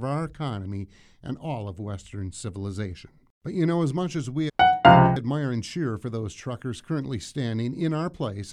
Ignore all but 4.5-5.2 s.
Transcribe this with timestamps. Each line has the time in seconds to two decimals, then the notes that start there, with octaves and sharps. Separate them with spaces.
4.59 F#5
4.85 C#2 C3 F3 F5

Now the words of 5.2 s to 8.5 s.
admire and cheer for those truckers currently standing in our place